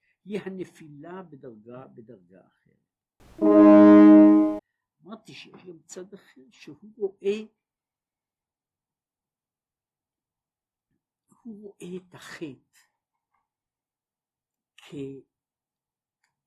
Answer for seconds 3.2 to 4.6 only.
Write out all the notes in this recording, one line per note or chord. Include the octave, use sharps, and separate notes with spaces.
G#3 D#4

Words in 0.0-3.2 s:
היא הנפילה בדרגה, בדרגה אחרת.